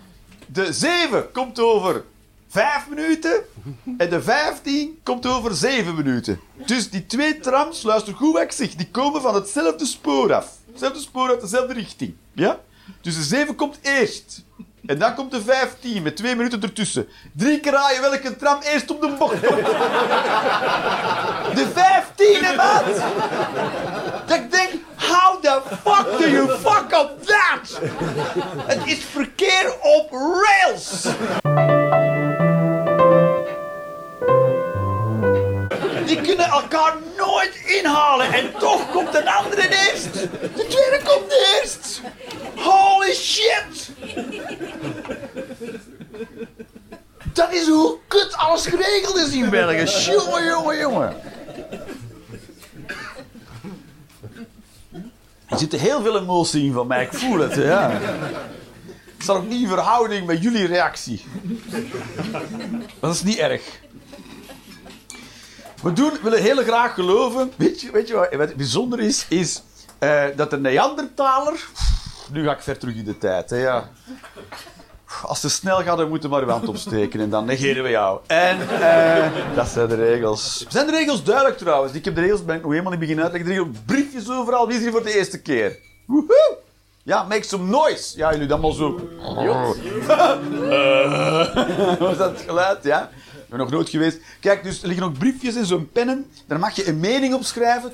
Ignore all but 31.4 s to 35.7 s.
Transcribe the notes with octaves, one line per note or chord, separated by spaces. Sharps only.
D3 D5
E5
D5
E5
E3 D5
D5
C5
D5
B4
C3 C5
G2
A2
G2 B4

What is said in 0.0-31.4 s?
de 7 komt over 5 minuten en de 15 komt over 7 minuten. Dus die twee trams, luister goed weg zeg, die komen van hetzelfde spoor af. Hetzelfde spoor uit dezelfde richting. Ja? Dus de 7 komt eerst. En dan komt de 15 met twee minuten ertussen. Drie keer raaien welke tram eerst op de bocht komt. De 15 maat! Dat ik denk, how the fuck do you fuck up that? Het is verkeer op rails.